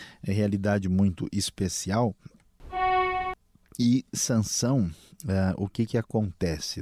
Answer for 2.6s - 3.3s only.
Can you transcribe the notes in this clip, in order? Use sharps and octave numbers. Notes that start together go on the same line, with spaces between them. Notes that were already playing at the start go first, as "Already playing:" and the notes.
F#4